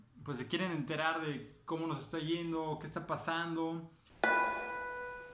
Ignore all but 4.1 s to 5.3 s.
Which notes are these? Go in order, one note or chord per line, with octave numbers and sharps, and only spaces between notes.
B4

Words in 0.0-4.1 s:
pues se quieren enterar de cómo nos está yendo, qué está pasando.